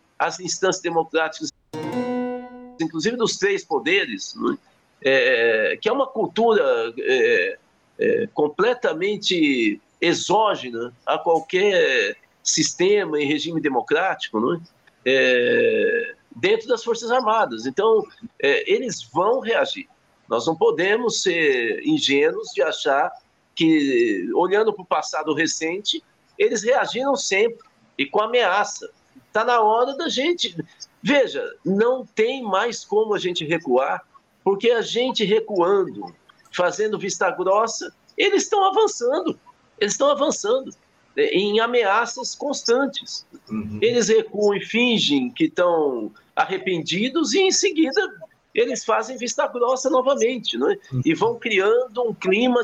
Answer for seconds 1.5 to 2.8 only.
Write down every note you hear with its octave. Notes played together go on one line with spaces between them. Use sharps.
D#3
F3
B3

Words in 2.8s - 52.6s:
inclusive dos três poderes, né? é, que é uma cultura é, é, completamente exógena a qualquer sistema e regime democrático, né? É, dentro das Forças Armadas. Então, é, eles vão reagir. Nós não podemos ser ingênuos de achar que, olhando para o passado recente, eles reagiram sempre e com ameaça. Está na hora da gente. Veja, não tem mais como a gente recuar, porque a gente recuando, fazendo vista grossa, eles estão avançando. Eles estão avançando em ameaças constantes. Uhum. Eles recuam e fingem que estão arrependidos e em seguida eles fazem vista grossa novamente, né? Uhum. E vão criando um clima